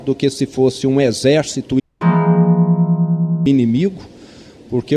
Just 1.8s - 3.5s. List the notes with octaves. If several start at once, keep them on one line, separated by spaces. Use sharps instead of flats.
E3 F3 G#3 A#3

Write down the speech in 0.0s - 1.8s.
do que se fosse um exército